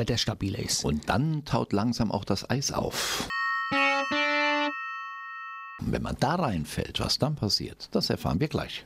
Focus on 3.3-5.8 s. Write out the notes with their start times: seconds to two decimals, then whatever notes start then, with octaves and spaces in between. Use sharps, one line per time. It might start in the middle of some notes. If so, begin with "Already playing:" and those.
Already playing: C#6 E6 A#6
3.72 C#4 E6 A#6 E7
4.12 D4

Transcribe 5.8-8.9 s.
Und wenn man da reinfällt, was dann passiert, das erfahren wir gleich.